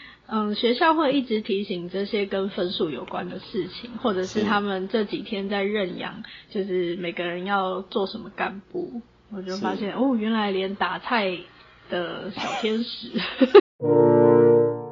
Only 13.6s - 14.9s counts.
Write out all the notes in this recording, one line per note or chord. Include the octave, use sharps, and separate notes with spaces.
A#2 D3 A#4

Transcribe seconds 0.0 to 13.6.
嗯学校会一直提醒这些跟分数有关的事情，或者是他们这几天在认养，就是每个人要做什么干部，我就发现哦，原来连打菜。的小天使，